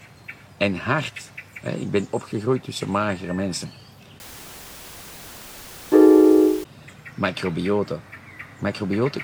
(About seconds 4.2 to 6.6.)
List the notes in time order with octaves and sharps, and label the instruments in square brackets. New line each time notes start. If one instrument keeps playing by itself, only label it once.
[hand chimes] D#4 F#4 G#4 A4 B4